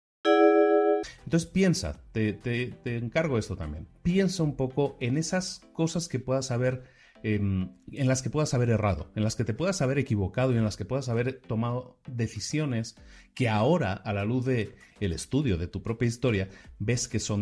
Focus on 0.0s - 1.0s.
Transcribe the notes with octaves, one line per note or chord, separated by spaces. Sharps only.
E4 G#4 D5 F#5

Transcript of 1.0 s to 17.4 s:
Entonces piensa, te, te encargo esto también. Piensa un poco en esas cosas que puedas haber Em, en las que puedas haber errado, en las que te puedas haber equivocado y en las que puedas haber tomado decisiones que ahora, a la luz del el estudio de tu propia historia, ves que son